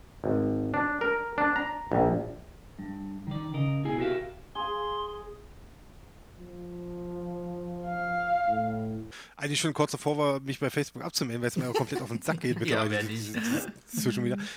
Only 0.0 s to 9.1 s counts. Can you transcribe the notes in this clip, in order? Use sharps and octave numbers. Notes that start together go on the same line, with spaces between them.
G#1
D4
A#4
D4
A#5
A#1
G2
D#3 D5
C#3 A#4 D#5
B2 E4 G#4 G#5
F#4 G4 A#4 C5 E5 F5
G#4 C6
F3
F5
A2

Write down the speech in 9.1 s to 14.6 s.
eigentlich schon kurz davor war, mich bei Facebook abzumelden, weil es mir ja komplett auf den Sack geht diese- diese Social Media.